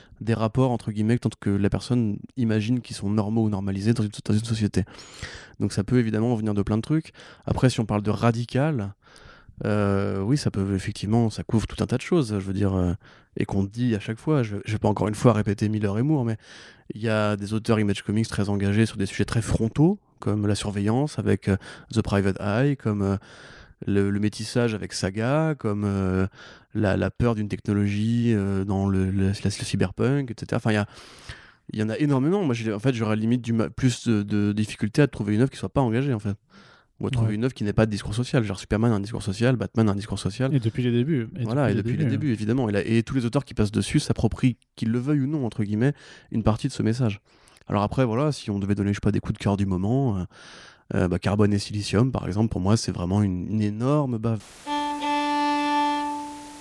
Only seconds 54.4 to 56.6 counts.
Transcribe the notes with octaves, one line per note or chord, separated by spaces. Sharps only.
D4
D4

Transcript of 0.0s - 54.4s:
des rapports entre guillemets que la personne imagine qu'ils sont normaux ou normalisés dans une, dans une société. Donc ça peut évidemment venir de plein de trucs. Après, si on parle de radical, euh, oui, ça peut effectivement, ça couvre tout un tas de choses. Je veux dire, euh, et qu'on dit à chaque fois. Je, je vais pas encore une fois répéter Miller et Moore, mais il y a des auteurs Image Comics très engagés sur des sujets très frontaux, comme la surveillance avec euh, The Private Eye, comme le, métissage avec Saga, comme la, peur d'une technologie dans le, cyberpunk, etc. Enfin, il y a en a énormément. Moi, en fait, j'aurais limite du plus de, de difficulté à trouver une œuvre qui soit pas engagée, en fait. Ou à trouver Ouais. une œuvre qui n'ait pas de discours social. Genre Superman a un discours social, Batman a un discours social. Et depuis les débuts. voilà, et depuis les hein. débuts, évidemment. Et, là- et tous les auteurs qui passent dessus s'approprient, qu'ils le veuillent ou non, entre guillemets, une partie de ce message. Alors après, voilà, si on devait donner, je sais pas, des coups de cœur du moment, euh, bah, carbone et silicium, par exemple, pour moi, c'est vraiment une, une, énorme baffe